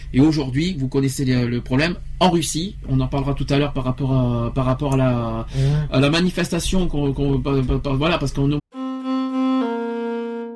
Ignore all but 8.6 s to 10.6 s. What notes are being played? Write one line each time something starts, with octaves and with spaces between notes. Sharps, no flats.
C4
C4
C4
A#3